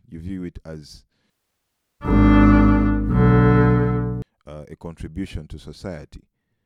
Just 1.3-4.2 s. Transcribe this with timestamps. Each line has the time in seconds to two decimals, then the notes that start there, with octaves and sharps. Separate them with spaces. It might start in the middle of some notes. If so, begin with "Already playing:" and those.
2.05 G#1 D4
3.08 B1 D3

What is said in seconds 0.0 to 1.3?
You view it as